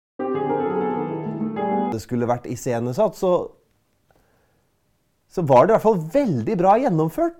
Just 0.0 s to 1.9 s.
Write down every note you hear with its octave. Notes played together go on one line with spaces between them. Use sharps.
C4 G4
D3 G#4
C4 A#4
A4
F#3 G#4
B3 A4
D#3
E4
A3
A3
G3 G#4
B3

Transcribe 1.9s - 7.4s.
det skulle vært iscenesatt, så så var det i hvert fall veldig bra gjennomført,